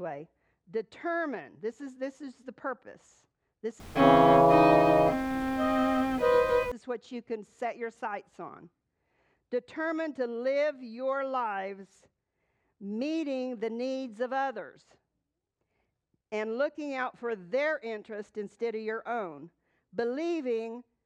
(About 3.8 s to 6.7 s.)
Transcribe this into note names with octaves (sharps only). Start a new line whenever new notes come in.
C#3 E3 C4 C#4
D#4 D#5
C4
D#5
B4 C5 D#5